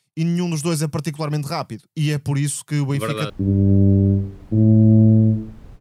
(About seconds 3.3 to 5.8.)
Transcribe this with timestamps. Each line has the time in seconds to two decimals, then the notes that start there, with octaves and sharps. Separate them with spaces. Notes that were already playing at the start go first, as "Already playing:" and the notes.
3.40 G2
4.52 A2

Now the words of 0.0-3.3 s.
e nenhum dos dois é particularmente rápido. E é por isso que o Benfica Verdade.